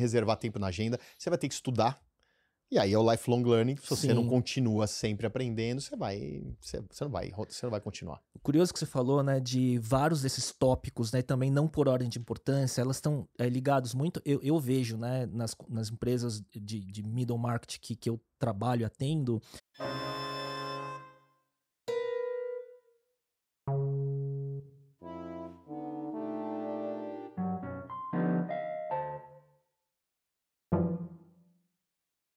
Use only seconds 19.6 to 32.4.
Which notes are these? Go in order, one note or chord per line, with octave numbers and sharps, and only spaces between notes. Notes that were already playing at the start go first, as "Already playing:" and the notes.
C2 C#3 C5 C#5 D#5 A6
A#4 B4
C#3
F2 E4
D3 B3 D#4
A#2 A3 D4 G4
G2 F#3
B1 F#2 C#4
C6
D3 F3 G3 B3 C#4 D#4
D#5 F5
D2 C5 A5
F#2 E3 F3 G3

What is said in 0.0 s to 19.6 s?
reservar tempo na agenda, você vai ter que estudar, e aí é o lifelong learning. Se você Sim. não continua sempre aprendendo, você vai, você, você, não vai, você não vai continuar. Curioso que você falou, né, de vários desses tópicos, né, também não por ordem de importância, elas estão é, ligados muito. Eu, eu vejo, né, nas, nas empresas de, de middle market que, que eu trabalho, atendo,